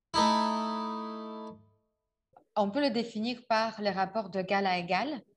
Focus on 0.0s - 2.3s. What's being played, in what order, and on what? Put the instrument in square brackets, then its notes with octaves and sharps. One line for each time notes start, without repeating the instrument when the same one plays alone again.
[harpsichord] A3 D#4 E4